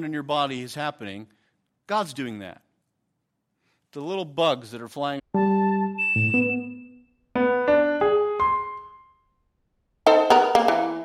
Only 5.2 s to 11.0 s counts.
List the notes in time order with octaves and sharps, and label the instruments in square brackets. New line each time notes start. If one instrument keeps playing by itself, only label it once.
[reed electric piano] G3 [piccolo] A5
[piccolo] E7
[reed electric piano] A2
B3
[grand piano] B3
D4
G#4
C6
[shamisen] D#4 A4 C5
B3 A#4
A#3
E3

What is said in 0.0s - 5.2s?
in your body is happening, God's doing that. The little bugs that are flying